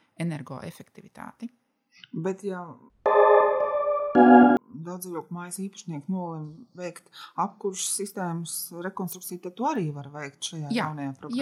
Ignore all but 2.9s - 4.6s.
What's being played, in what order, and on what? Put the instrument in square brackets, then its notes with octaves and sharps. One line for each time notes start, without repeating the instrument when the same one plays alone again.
[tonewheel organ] G#4 C5 D5 D#5 A5
D5
B3 D4 F#4 F5 G#5